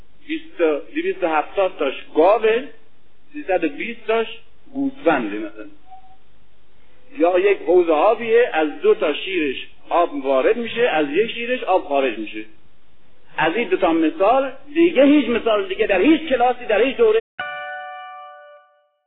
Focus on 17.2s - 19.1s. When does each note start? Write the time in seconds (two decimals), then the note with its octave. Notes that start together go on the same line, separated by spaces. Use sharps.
17.40 D5 F#5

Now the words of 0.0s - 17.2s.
دویست هفتاد تاش گاوه سیصد بیست تاش گوسفنده مثلا. یا یک حوض آبیه از دو تا شیرش آب وارد میشه از یک شیرش آب خارج میشه. از این دو تا مثال دیگه هیچ مثال دیگه در هیچ کلاسی در هیچ دوره